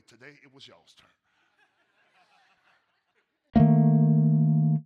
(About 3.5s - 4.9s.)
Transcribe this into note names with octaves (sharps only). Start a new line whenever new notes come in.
D#3 F#3 A3 A#3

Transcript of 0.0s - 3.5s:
Today, it was y'all's turn.